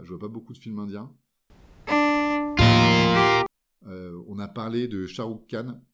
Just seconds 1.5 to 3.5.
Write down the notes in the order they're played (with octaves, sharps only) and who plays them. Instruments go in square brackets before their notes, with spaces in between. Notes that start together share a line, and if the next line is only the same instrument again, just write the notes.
[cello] D4
[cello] D#2 [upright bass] A2 F3 [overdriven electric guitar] F4 A#4
[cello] G4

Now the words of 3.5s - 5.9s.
Euh, on a parlé de Shah Rukh Khan.